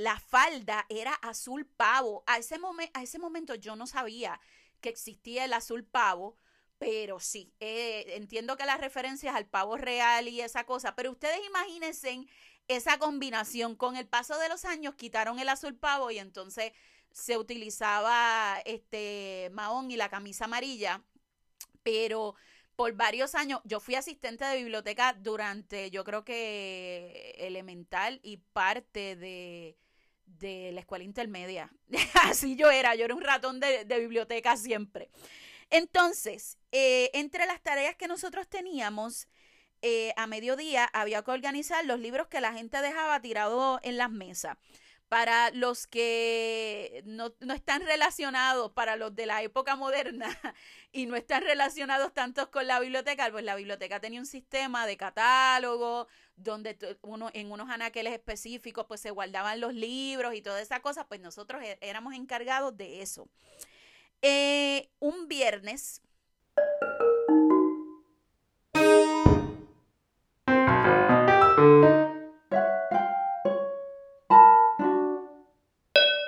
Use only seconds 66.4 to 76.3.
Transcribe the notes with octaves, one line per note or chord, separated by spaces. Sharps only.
D5
B4
A#4
D#4
F#4
D#4 G#4 D#5
B5
G2 D4 G#4
C4
B1
G#1
B2
G4
E6
D3
D#4
C#5 E5 F#5
F5 G5
C#5
A#4 A5 B5
D4 F4 F#4
D5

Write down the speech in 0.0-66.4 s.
la falda era azul pavo. A ese, a ese momento yo no sabía que existía el azul pavo, pero sí, eh, entiendo que las referencias al pavo real y esa cosa, pero ustedes imagínense esa combinación. Con el paso de los años quitaron el azul pavo y entonces se utilizaba este mahón y la camisa amarilla pero por varios años, yo fui asistente de biblioteca durante, yo creo que elemental y parte de, la escuela intermedia. Así yo era, yo era un ratón de, biblioteca siempre. Entonces, eh, entre las tareas que nosotros teníamos, eh, a mediodía había que organizar los libros que la gente dejaba tirados en las mesas para los que no, están relacionados, para los de la época moderna y no están relacionados tantos con la biblioteca, pues la biblioteca tenía un sistema de catálogo donde uno, en unos anaqueles específicos pues se guardaban los libros y toda esa cosa, pues nosotros e, éramos encargados de eso. Eh, un viernes,